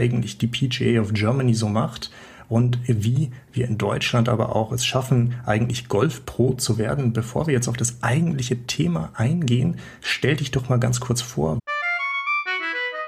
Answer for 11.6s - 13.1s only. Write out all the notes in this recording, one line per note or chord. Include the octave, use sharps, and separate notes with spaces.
D5
F5
C#6
C#6
D6
F#4
E4
B4
D#5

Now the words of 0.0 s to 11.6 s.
eigentlich die PGA of Germany so macht und wie wir in Deutschland aber auch es schaffen, eigentlich Golf-Pro zu werden. Bevor wir jetzt auf das eigentliche Thema eingehen, stell dich doch mal ganz kurz vor,